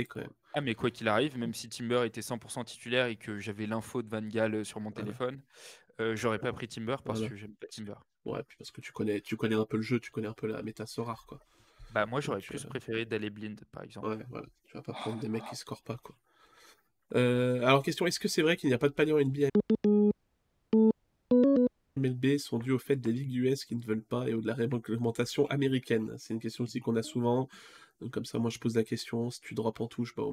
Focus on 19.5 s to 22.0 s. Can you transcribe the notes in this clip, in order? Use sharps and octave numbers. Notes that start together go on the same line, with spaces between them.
G#3
A3
G#3
A3
B3
C#4
B3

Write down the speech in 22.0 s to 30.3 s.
MLB sont dus au fait des ligues US qui ne veulent pas et au de la réglementation américaine? C'est une question aussi qu'on a souvent. Donc comme ça moi je pose la question, si tu drops en touche, bah au